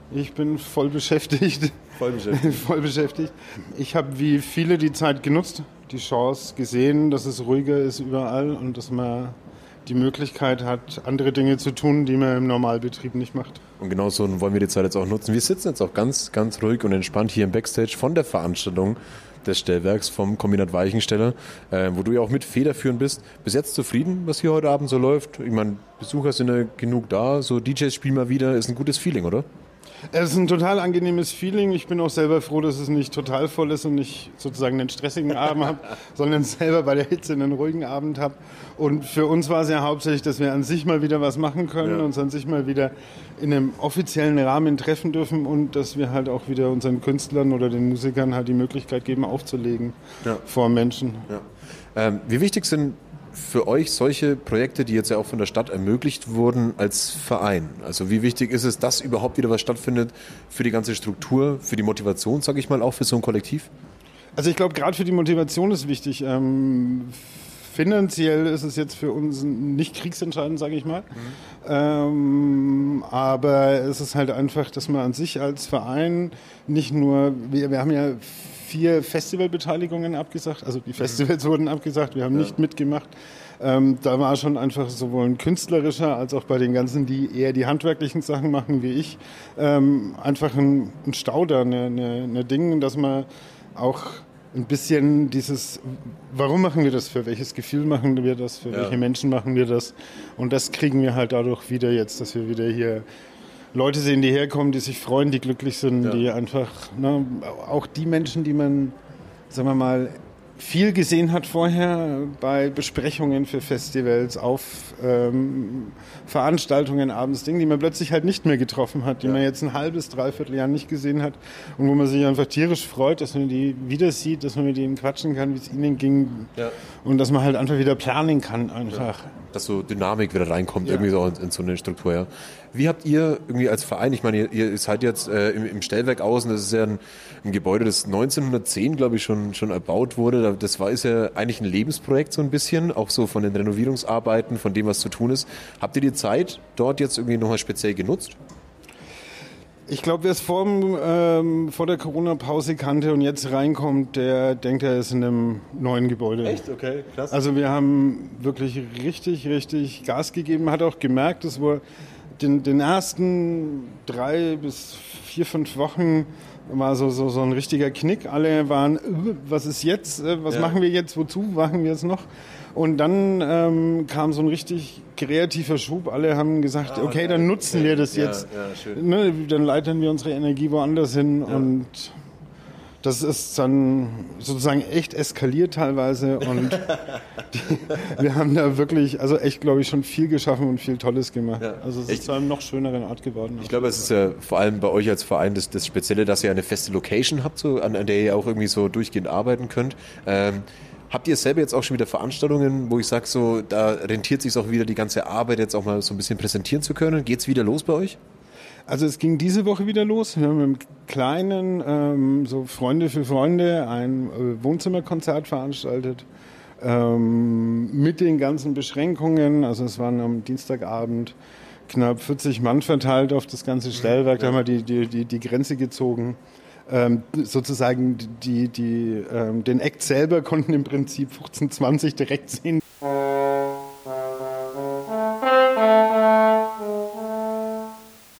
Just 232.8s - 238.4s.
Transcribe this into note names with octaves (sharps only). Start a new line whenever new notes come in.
C#3
C3
C3
C#3
A3
C4
A3
A3
G#3
A3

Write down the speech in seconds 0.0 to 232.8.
Ich bin voll beschäftigt. Voll beschäftigt. voll beschäftigt. Ich habe wie viele die Zeit genutzt, die Chance gesehen, dass es ruhiger ist überall und dass man die Möglichkeit hat, andere Dinge zu tun, die man im Normalbetrieb nicht macht. Und genauso wollen wir die Zeit jetzt auch nutzen. Wir sitzen jetzt auch ganz, ganz ruhig und entspannt hier im Backstage von der Veranstaltung des Stellwerks vom Kombinat Weichensteller, äh, wo du ja auch mit federführend bist. Bis jetzt zufrieden, was hier heute Abend so läuft? Ich meine, Besucher sind ja genug da, so DJs spielen mal wieder, ist ein gutes Feeling, oder? Es ist ein total angenehmes Feeling. Ich bin auch selber froh, dass es nicht total voll ist und ich sozusagen einen stressigen Abend habe, sondern selber bei der Hitze einen ruhigen Abend habe. Und für uns war es ja hauptsächlich, dass wir an sich mal wieder was machen können, Ja. uns an sich mal wieder in einem offiziellen Rahmen treffen dürfen und dass wir halt auch wieder unseren Künstlern oder den Musikern halt die Möglichkeit geben, aufzulegen Ja. vor Menschen. Ja. Ähm, wie wichtig sind für euch solche Projekte, die jetzt ja auch von der Stadt ermöglicht wurden, als Verein? Also wie wichtig ist es, dass überhaupt wieder was stattfindet für die ganze Struktur, für die Motivation, sage ich mal, auch für so ein Kollektiv? Also ich glaube, gerade für die Motivation ist wichtig. Ähm, finanziell ist es jetzt für uns nicht kriegsentscheidend, sage ich mal. Ähm, aber es ist halt einfach, dass man an sich als Verein nicht nur, wir, wir haben ja vier Festivalbeteiligungen abgesagt, also die Festivals wurden abgesagt, wir haben nicht mitgemacht. Ähm, da war schon einfach sowohl ein künstlerischer als auch bei den ganzen, die eher die handwerklichen Sachen machen wie ich, ähm, einfach ein, ein Stau da, eine, eine, eine Ding, dass man auch ein bisschen dieses, warum machen wir das, für welches Gefühl machen wir das, für welche Menschen machen wir das? Und das kriegen wir halt dadurch wieder jetzt, dass wir wieder hier Leute sehen, die herkommen, die sich freuen, die glücklich sind, die einfach, ne, auch die Menschen, die man, sagen wir mal, viel gesehen hat vorher bei Besprechungen für Festivals, auf ähm, Veranstaltungen abends, Dinge, die man plötzlich halt nicht mehr getroffen hat, die man jetzt ein halbes, dreiviertel Jahr nicht gesehen hat und wo man sich einfach tierisch freut, dass man die wieder sieht, dass man mit ihnen quatschen kann, wie es ihnen ging und dass man halt einfach wieder planen kann einfach. Dass so Dynamik wieder reinkommt, irgendwie so in, in so eine Struktur. Ja. Wie habt ihr irgendwie als Verein, ich meine, ihr, ihr seid jetzt äh, im, im Stellwerk außen, das ist ja ein, ein Gebäude, das 1910, glaube ich, schon, schon erbaut wurde. Das war ist ja eigentlich ein Lebensprojekt so ein bisschen, auch so von den Renovierungsarbeiten, von dem, was zu tun ist. Habt ihr die Zeit dort jetzt irgendwie nochmal speziell genutzt? Ich glaube, wer es vor, ähm, vor der Corona-Pause kannte und jetzt reinkommt, der denkt, er ist in einem neuen Gebäude. Okay, klasse. Also wir haben wirklich richtig, richtig Gas gegeben. Hat auch gemerkt, dass wir den, den ersten drei bis vier, fünf Wochen war so, so, so ein richtiger Knick. Alle waren, äh, was ist jetzt? Äh, Was Ja. machen wir jetzt? Wozu machen wir es noch? Und dann ähm, kam so ein richtig kreativer Schub. Alle haben gesagt, okay, dann nutzen wir das Ja, jetzt. ja, schön. Ne, dann leiten wir unsere Energie woanders hin und das ist dann sozusagen echt eskaliert teilweise und die, wir haben da wirklich, also echt, glaube ich, schon viel geschaffen und viel Tolles gemacht. Also es ist zu einem noch schöneren Ort geworden. Ich glaube, es ist ja vor allem bei euch als Verein das, das Spezielle, dass ihr eine feste Location habt, so, an, an der ihr auch irgendwie so durchgehend arbeiten könnt. Ähm, habt ihr selber jetzt auch schon wieder Veranstaltungen, wo ich sage, so, da rentiert sich auch wieder die ganze Arbeit, jetzt auch mal so ein bisschen präsentieren zu können? Geht's wieder los bei euch? Also es ging diese Woche wieder los. Wir haben im kleinen, ähm, so Freunde für Freunde, ein äh, Wohnzimmerkonzert veranstaltet. Ähm, mit den ganzen Beschränkungen. Also es waren am Dienstagabend knapp 40 Mann verteilt auf das ganze Stellwerk. Da haben wir die, die, die, die Grenze gezogen. Ähm, sozusagen die, die, ähm, den Act selber konnten im Prinzip 15, 20 direkt sehen,